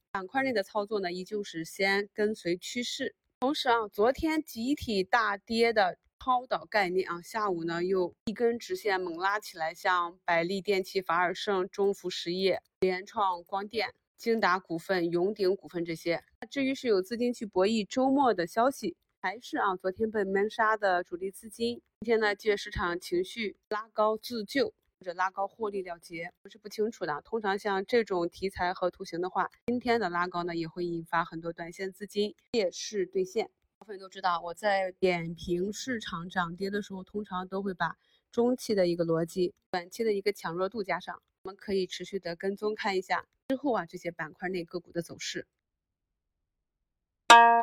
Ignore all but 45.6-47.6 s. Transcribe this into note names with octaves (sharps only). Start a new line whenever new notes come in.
A#3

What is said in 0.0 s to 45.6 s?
板块内的操作呢，依旧是先跟随趋势。同时啊，昨天集体大跌的。抛导概念啊，下午呢又一根直线猛拉起来，像百利电器、法尔胜、中孚实业、联创光电、京达股份、永鼎股份这些。至于是有资金去博弈周末的消息，还是啊昨天被闷杀的主力资金，今天呢借市场情绪拉高自救或者拉高获利了结，我是不清楚的。通常像这种题材和图形的话，今天的拉高呢也会引发很多短线资金借势兑现。部分都知道，我在点评市场涨跌的时候，通常都会把中期的一个逻辑，短期的一个强弱度加上，我们可以持续的跟踪看一下之后啊这些板块内个股的走势。